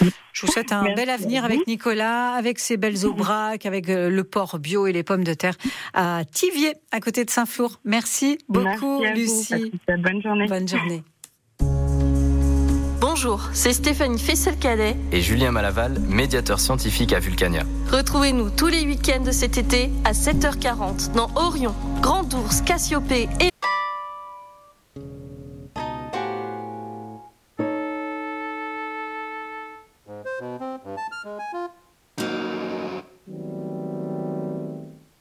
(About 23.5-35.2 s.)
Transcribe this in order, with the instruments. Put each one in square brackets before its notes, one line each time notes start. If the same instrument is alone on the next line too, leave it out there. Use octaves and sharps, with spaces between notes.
[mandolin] D5 B5
[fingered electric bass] E1 C#3
[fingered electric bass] C#2 B2 [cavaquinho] D#4 E4 D#5 [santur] A5 A#5
[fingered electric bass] A2 [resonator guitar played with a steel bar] B3 G4 [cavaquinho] F#4 C5 F#5 [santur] F5 G#5
[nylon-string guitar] D#4 C#5 [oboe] A4
[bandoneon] G#2
C5
B2
C4
G2
A5
F6
G#3
G#5
F4
[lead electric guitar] F2 F#3 [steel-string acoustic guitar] A#3 D#4
[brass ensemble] D#3 F#3 G3 A3 B3 C4